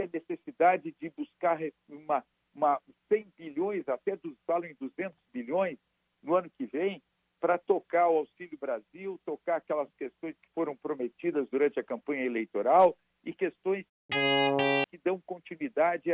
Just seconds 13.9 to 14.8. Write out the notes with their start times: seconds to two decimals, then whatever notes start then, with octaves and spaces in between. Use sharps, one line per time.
14.12 C#3 G#4
14.59 G4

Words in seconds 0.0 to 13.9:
a necessidade de buscar uma, uma 100 bilhões, até dos, falam em 200 bilhões no ano que vem, para tocar o Auxílio Brasil, tocar aquelas questões que foram prometidas durante a campanha eleitoral e questões